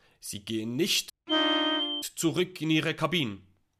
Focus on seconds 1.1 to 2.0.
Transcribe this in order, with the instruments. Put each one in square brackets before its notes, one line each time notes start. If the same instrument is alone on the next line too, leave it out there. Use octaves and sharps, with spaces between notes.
[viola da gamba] D4 F4 [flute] D#4 [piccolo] G7